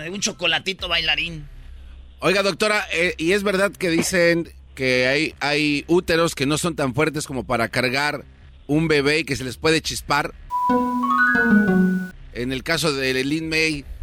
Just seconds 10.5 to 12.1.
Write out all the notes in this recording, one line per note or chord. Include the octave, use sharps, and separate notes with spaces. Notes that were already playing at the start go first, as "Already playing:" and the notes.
Already playing: B5
B3
C#6
D#6
F#6
G#6
A#3 F#6
G#3
F#3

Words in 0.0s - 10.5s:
un chocolatito bailarín. Oiga, doctora, eh, ¿y es verdad que dicen que hay, hay úteros que no son tan fuertes como para cargar un bebé y que se les puede chispar?